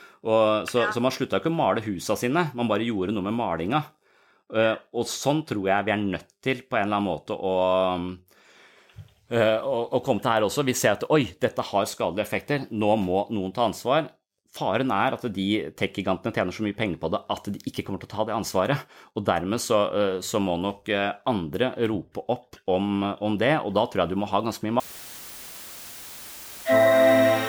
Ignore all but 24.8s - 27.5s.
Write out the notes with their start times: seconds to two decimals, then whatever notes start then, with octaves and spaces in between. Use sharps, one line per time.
26.67 A2 C4 E5 A#6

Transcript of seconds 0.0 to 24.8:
Og, så, ja. så, man slutta ikke å male husa sine, man bare gjorde noe med malinga. Uh, og sånn tror jeg vi er nødt til på en eller annen måte å, uh, å, å komme til her også. Vi ser at oi, dette har skadelige effekter, nå må noen ta ansvar. Faren er at de tech-gigantene tjener så mye penger på det at de ikke kommer til å ta det ansvaret. Og dermed så, uh, så må nok andre rope opp om, om, det, og da tror jeg du må ha ganske mye